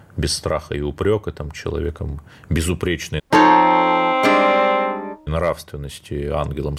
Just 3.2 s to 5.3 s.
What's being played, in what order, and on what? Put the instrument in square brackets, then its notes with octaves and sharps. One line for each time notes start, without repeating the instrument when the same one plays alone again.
[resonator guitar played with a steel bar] F3 A4 [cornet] C4 [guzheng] D#4 C#5
[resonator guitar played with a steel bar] G3 G#3 D4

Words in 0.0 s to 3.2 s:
без страха и упрека, там, человеком безупречной